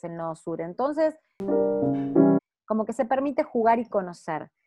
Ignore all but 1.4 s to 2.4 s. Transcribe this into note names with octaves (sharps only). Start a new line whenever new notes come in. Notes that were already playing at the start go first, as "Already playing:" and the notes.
Already playing: G3
D4 G4 A#4
C#3
E3 G3 C#4 E4